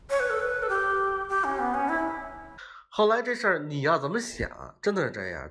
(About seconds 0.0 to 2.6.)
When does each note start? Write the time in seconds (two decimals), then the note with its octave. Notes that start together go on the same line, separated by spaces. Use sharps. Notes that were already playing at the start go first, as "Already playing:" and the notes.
0.10 C#5
0.20 B4
0.30 A4
0.39 B4
0.62 A4
0.69 G4
1.29 G4
1.44 C#4
1.59 B3
1.74 C#4
1.89 E4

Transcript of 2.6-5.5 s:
后来这事儿你要怎么想？真的是这样。